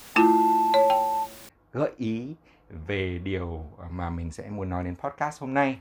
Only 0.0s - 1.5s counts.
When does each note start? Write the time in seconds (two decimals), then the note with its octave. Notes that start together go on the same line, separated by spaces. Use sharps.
0.16 A3 E4 F4 A5
0.74 C#5
0.90 G5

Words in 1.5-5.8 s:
gợi ý về điều mà mình sẽ muốn nói đến podcast hôm nay.